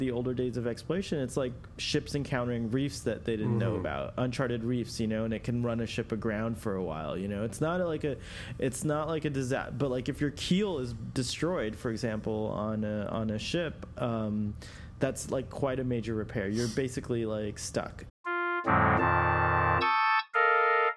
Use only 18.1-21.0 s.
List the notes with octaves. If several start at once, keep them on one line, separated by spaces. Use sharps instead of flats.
F4
F2 A2 D3 F#3 G#3 C4
F2 A#2 D#3 A5
A5 C#6 D#6 E6 G6 A6
A4 A#4 D#5 F5